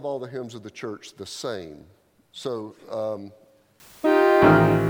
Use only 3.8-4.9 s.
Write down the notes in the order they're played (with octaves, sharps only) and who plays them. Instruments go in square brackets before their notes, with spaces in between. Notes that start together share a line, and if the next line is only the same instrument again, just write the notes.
[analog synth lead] D#4 [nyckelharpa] F4 G4
[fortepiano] A1 D#3 F6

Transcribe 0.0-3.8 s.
all the hymns of the church the same. So um,